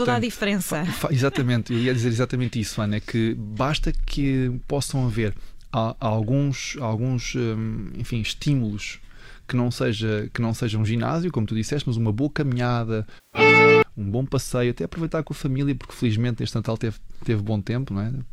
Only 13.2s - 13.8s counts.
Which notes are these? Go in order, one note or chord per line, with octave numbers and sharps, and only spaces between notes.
A#2 F3 A#3 D4 A4